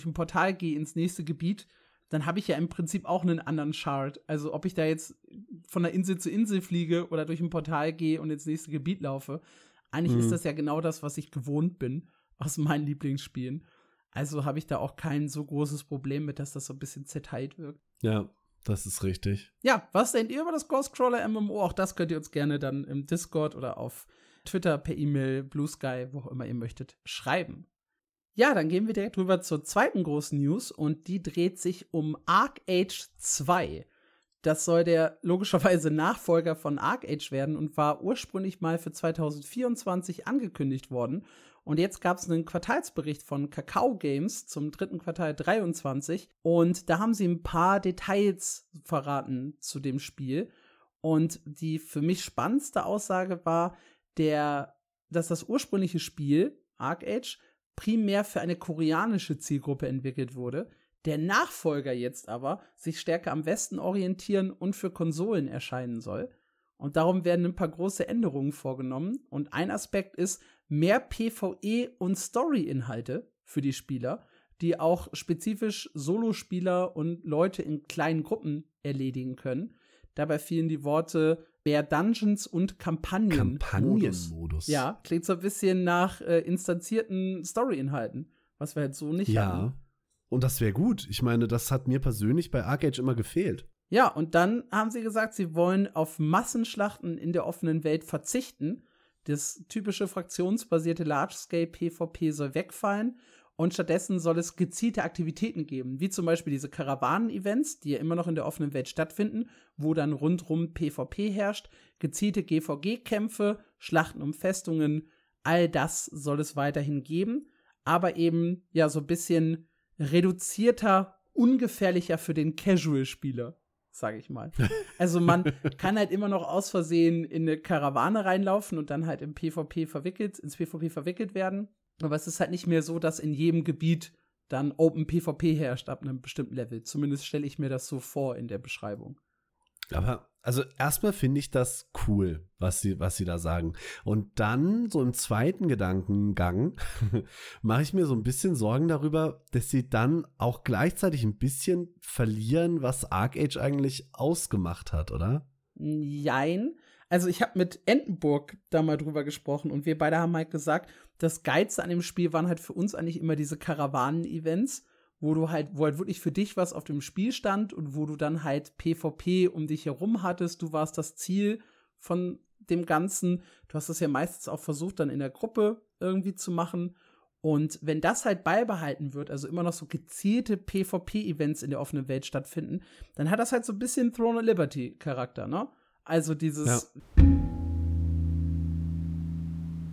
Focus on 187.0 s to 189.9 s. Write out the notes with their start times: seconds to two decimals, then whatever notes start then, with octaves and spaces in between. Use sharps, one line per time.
187.17 E2 C#4